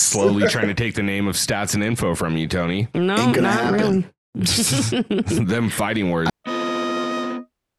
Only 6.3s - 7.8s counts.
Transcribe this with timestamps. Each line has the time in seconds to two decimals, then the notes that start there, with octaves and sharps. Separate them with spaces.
6.47 B3 C4 F4 A4 D#5